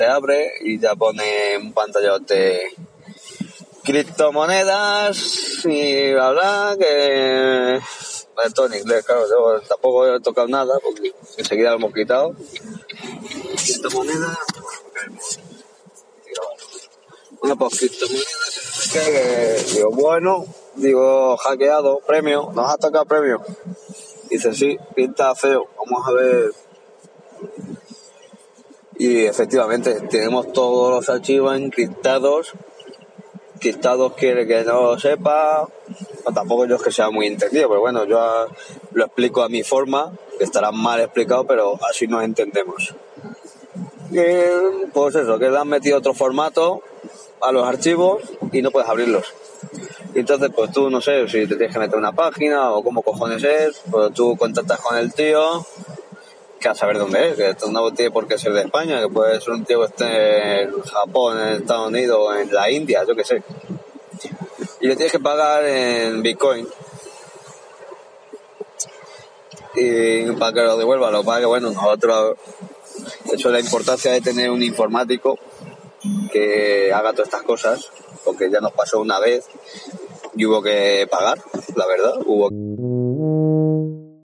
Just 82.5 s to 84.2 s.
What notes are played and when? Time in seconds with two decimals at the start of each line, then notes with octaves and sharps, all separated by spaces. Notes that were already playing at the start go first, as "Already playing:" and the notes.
Already playing: G#2
82.78 B2
83.17 D#3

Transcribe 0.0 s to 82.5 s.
se abre y ya pone un pantallote criptomonedas y bla bla que todo en inglés, claro, yo tampoco he tocado nada porque enseguida lo hemos quitado. Criptomonedas. Bueno, pues criptomonedas, digo, bueno, digo, hackeado, premio, nos ha tocado premio. Dice, sí, pinta feo, vamos a ver. Y efectivamente, tenemos todos los archivos encriptados. Encriptados quiere que no lo sepa. Tampoco yo es que sea muy entendido, pero bueno, yo lo explico a mi forma, que estará mal explicado, pero así nos entendemos. Y, pues eso, que le han metido otro formato a los archivos y no puedes abrirlos. Entonces, pues tú, no sé, si te tienes que meter una página o cómo cojones es, pues tú contactas con el tío, que a saber dónde es, que esto no tiene por qué ser de España, que puede ser un tío que esté en Japón, en Estados Unidos, en la India, yo qué sé. Y le tienes que pagar en Bitcoin. Y para que lo devuelva, lo pague, bueno, nosotros, eso es la importancia de tener un informático que haga todas estas cosas, porque ya nos pasó una vez y hubo que pagar, la verdad, hubo